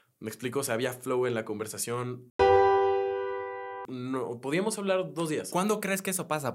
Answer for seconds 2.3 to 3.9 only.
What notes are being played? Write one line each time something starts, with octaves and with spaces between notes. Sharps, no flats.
G4 B4